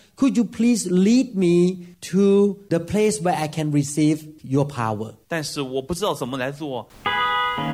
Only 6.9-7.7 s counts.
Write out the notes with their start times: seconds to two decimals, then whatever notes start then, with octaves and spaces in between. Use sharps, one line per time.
7.06 G#4 B4
7.58 D#3 A#3 C#4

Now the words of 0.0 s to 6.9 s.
Could you please lead me to the place where I can receive your power? 但是我不知道怎么来做。